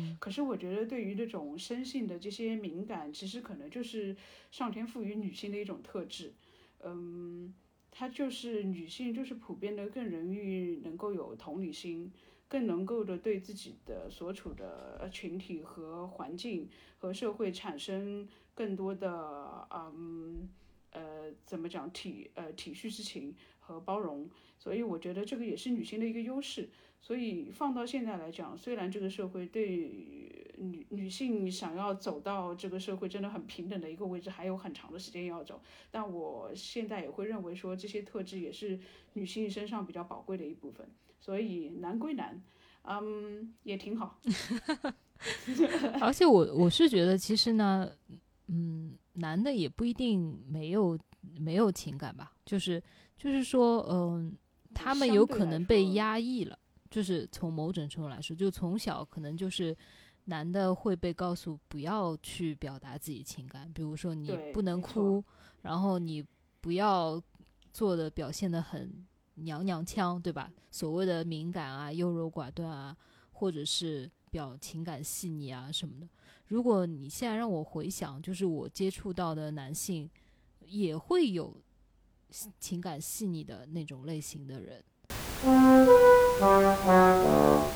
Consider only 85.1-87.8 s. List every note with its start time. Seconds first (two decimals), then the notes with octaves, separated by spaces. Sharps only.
85.45 C4
85.86 B4
86.41 G3
86.86 F#3
87.22 D2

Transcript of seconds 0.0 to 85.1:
可是我觉得对于这种生性的这些敏感，其实可能就是上天赋予女性的一种特质。嗯，它就是女性就是普遍的更容易能够有同理心，更能够的对自己的所处的群体和环境和社会产生更多的嗯。呃，怎么讲体呃体恤之情和包容，所以我觉得这个也是女性的一个优势。所以放到现在来讲，虽然这个社会对女女性想要走到这个社会真的很平等的一个位置还有很长的时间要走，但我现在也会认为说这些特质也是女性身上比较宝贵的一部分。所以难归难，嗯，也挺好。而且我我是觉得其实呢。嗯，男的也不一定没有没有情感吧，就是就是说，嗯，他们有可能被压抑了，就是从某种程度来说，就从小可能就是男的会被告诉不要去表达自己情感，比如说你不能哭，然后你不要做的表现的很娘娘腔，对吧？所谓的敏感啊、优柔寡断啊，或者是。表情感细腻啊什么的，如果你现在让我回想，就是我接触到的男性，也会有情感细腻的那种类型的人，